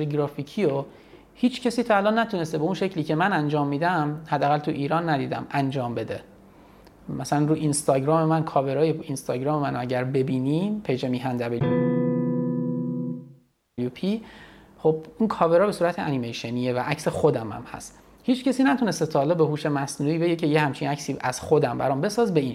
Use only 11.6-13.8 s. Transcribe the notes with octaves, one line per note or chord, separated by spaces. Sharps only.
C#3 E3 F3 B3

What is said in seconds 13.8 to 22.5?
پی خب اون کاورا به صورت انیمیشنیه و عکس خودم هم هست. هیچ کسی نتونسته تا حالا به هوش مصنوعی بگه که یه همچین عکسی از خودم برام بساز به این